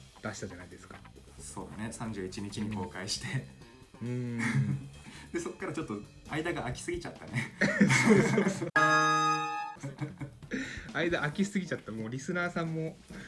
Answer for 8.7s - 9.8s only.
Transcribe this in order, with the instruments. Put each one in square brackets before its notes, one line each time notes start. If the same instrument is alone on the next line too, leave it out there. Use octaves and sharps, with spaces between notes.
[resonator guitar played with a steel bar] D#3 [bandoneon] G#5 A5 [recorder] D#6 [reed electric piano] G#6